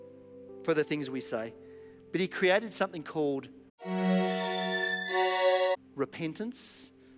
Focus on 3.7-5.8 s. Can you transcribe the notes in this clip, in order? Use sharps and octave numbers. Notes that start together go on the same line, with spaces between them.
F#3 F#4 A#4 E5
A6
F#4 C#5 A#5 B6